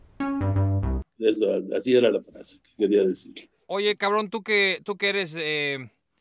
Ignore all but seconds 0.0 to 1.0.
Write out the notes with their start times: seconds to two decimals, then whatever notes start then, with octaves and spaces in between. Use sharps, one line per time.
0.20 C#4
0.41 G2
0.56 G2
0.83 C2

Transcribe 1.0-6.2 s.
así era la frase que quería decirles. Oye, cabrón, tú que, tú que eres eh,